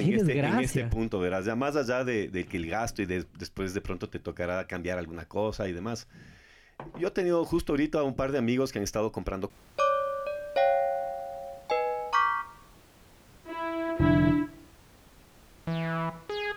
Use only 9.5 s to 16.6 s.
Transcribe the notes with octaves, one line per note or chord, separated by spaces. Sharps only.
C#5 D5 D6
D5
C#5 F5 G5
B4 D#5 G#5
A#5 C#6 D6 F6 G6 B6
E4
F1 F2 D3 D4 E4
E3
G#4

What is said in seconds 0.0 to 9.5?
en este, en este punto, verás. Ya más allá de, de que el gasto y de- después de pronto te tocará cambiar alguna cosa y demás. Yo he tenido justo ahorita un par de amigos que han estado comprando